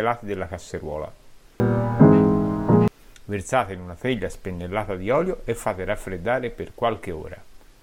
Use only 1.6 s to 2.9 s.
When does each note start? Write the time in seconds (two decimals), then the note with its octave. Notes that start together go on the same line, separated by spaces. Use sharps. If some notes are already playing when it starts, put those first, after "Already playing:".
Already playing: A#2 G3 B3
1.99 G#2 E3 G#3 C4
2.69 A#2 F3 G#3